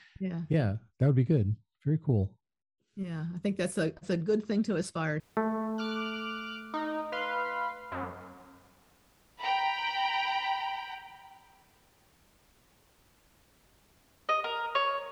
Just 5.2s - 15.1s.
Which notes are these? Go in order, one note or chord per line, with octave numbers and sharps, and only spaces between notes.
A3
D6 F6 F#6
D#4
B4 F5 C6
F#2
G5 A#5 B5
D#5
A#4
C#5